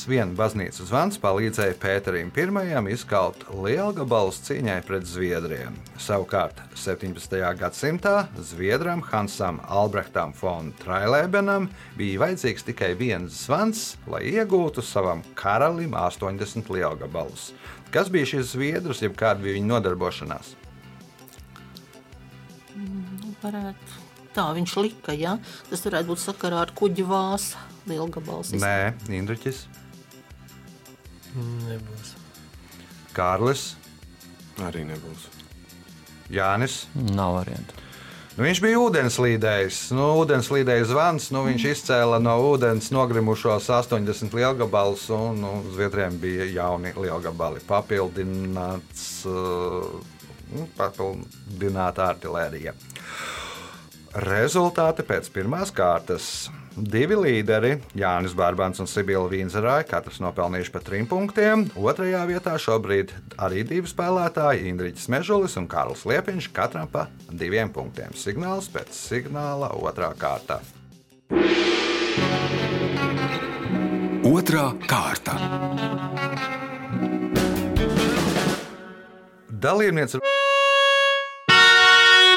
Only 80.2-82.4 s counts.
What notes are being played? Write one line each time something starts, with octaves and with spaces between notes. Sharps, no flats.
C#5
F#4 A#4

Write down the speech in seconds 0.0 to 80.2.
viens baznīcu zvans palīdzēja Pēterim I izkalt lielgabalus cīņai pret Zviedriem. Savukārt 17. gadsimtā Zviedram Hansam Albrechtam von Trailēbenam bija vajadzīgs tikai viens zvans, lai iegūtu savam karalim 80 lielgabalus. Kas bija šis zviedrs, jeb kāda bija viņa nodarbošanās? Varētu. Tā viņš lika, ja tas varētu būt sakarā ar kuģu vāsu lielgabals. Nē, Indriķis, Nebūs. Kārlis, Arī nebūs. Jānis. Nav variantu. Nu, viņš bija ūdenslīdējs. Nu, ūdenslīdēja zvans, nu, viņš izcēla no ūdens nogrimušos 80 lielgabalus, un nu, Zviedriem bija jauni lielgabali. Papildināts, uh, papildināta artilērija. Rezultāti pēc pirmās kārtas. Divi līderi, Jānis Bārbans un Sibila Vīnzerāja, katrs nopelnījuši pa trim punktiem. Otrajā vietā šobrīd arī divi spēlētāji, Indriķis Mežulis un Kārls Liepiņš, katram pa diviem punktiem. Signāls pēc signāla otrā kārta. Otra kārta. Dalībniece